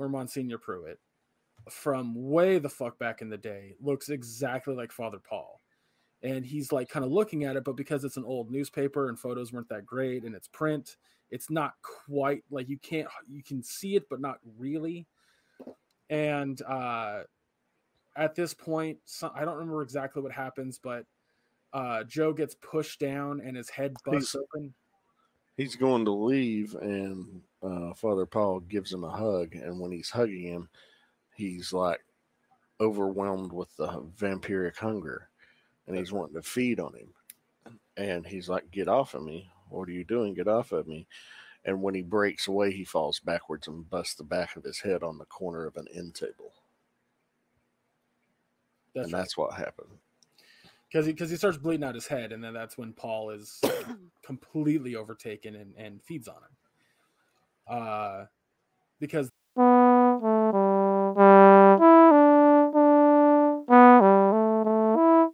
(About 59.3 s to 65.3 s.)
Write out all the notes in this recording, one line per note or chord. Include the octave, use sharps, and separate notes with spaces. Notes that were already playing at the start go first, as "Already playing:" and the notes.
B3
A3
G3
G3
E4
D4
D4
B3
G3
A3
A3
E4